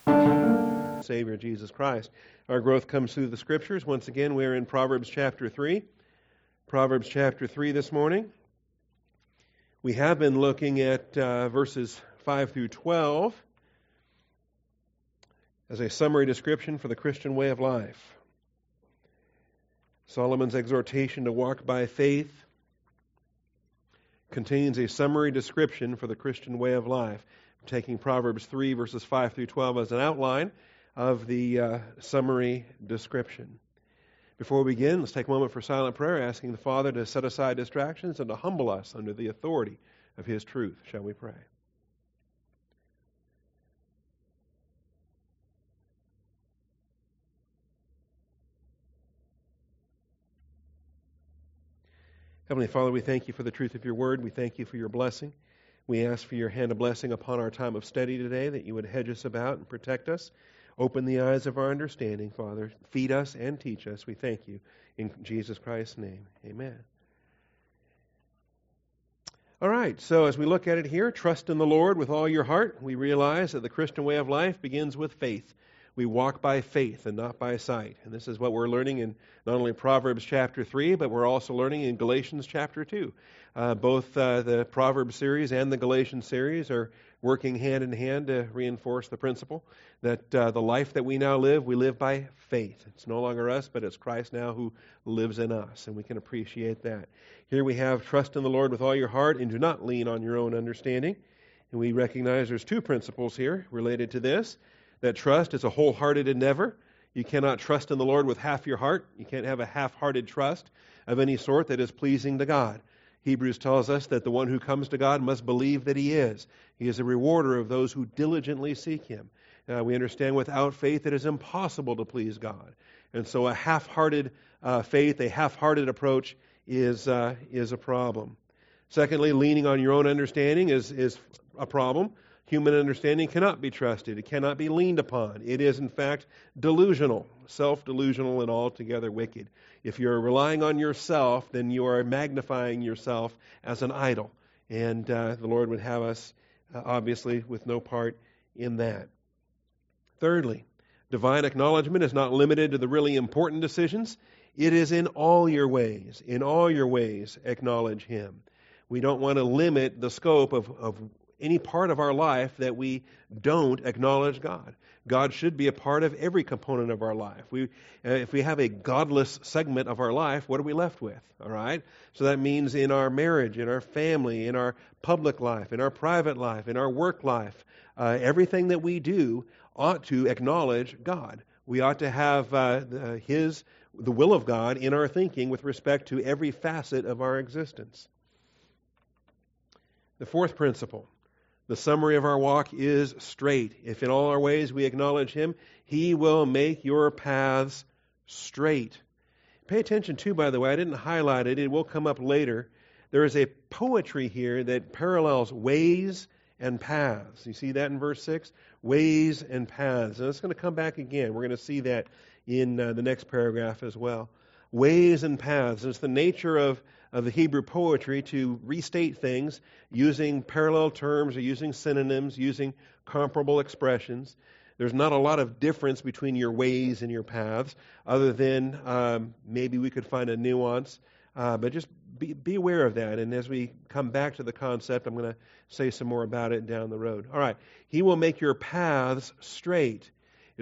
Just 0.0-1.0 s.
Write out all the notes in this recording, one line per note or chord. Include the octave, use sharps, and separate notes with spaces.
D3 D4
D3
A#3